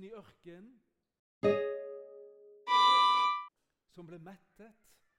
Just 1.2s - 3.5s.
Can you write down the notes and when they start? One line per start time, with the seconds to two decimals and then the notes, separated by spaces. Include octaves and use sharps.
1.43 G#4 C#5 D#5
2.68 B5 D6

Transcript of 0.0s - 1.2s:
i ørkenen